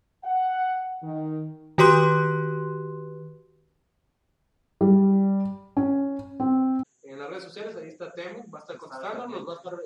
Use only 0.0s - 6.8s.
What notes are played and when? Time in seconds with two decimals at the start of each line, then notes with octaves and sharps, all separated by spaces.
0.24 F#5
1.03 D#3
1.78 D#3 F#4 G4 B4 C6 F#6
4.81 G3
5.77 C#4
6.40 C4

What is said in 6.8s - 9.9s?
en las redes sociales, ahí está Temu, va a estar contestando, nos va a estar